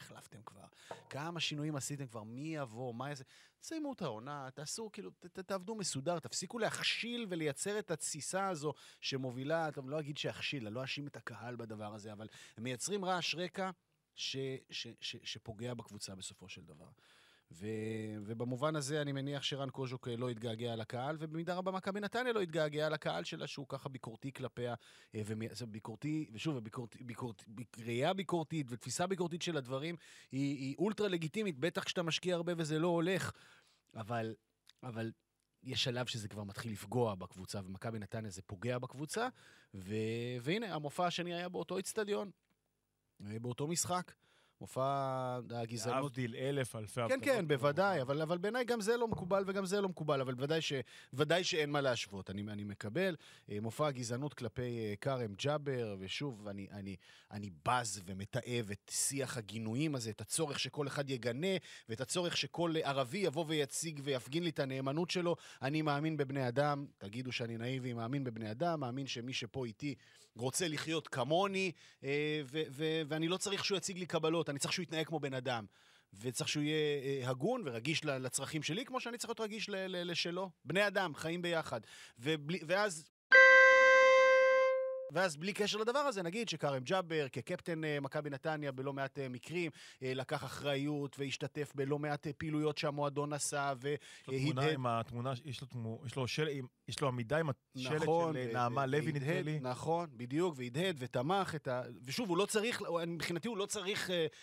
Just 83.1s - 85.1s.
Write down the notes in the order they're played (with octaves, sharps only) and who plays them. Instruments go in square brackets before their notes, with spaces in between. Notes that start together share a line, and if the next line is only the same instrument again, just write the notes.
[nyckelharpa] C5 [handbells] G6 B6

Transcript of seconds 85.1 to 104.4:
ואז בלי קשר לדבר הזה, נגיד שכרם ג'אבר, כקפטן אה, מכבי נתניה בלא מעט אה, מקרים, לקח אחריות והשתתף בלא מעט פעילויות שהמועדון עשה, יש לו תמונה יש לו תמו- יש לו של- יש לו עמידה עם השלט נכון, של ו- נעמה לוי, נדמה לי. נכון, בדיוק, והדהד ותמך את ה... ושוב, הוא לא צריך, מבחינתי הוא לא צריך אה,